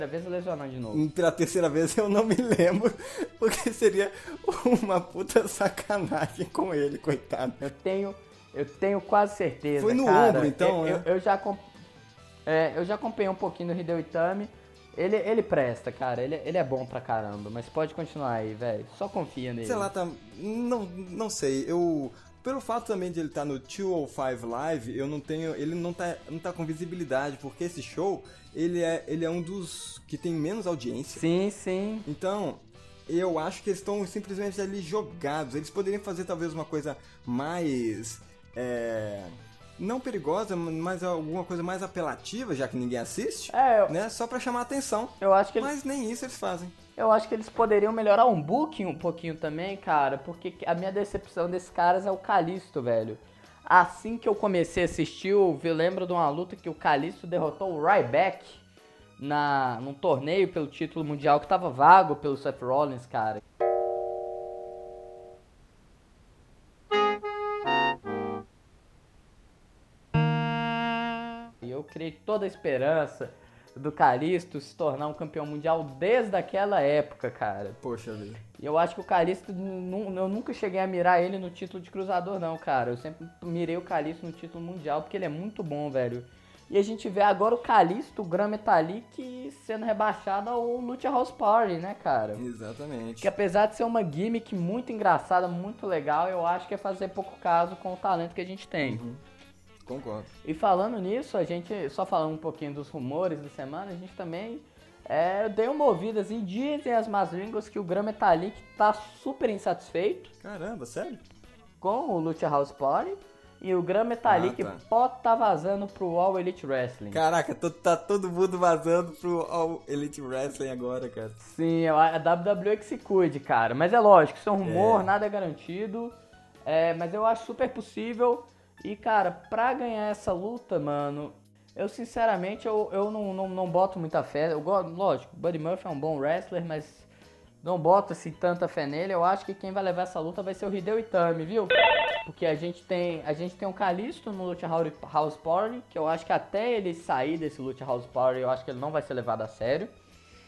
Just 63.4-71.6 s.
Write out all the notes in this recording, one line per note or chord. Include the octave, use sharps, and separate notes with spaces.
F#4 A#4 D5 D#5 F5 G5
G#3 A3 C4 G#4
G#4
C#3 B3 C#4 F4 F#4 A#5
G#2 A#3 G4
D#3 A#3